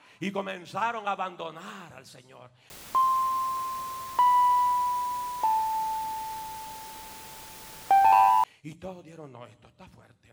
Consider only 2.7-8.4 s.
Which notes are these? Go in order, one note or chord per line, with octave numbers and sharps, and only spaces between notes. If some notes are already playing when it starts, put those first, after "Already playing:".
C6
B5
A5
G5
A5
B5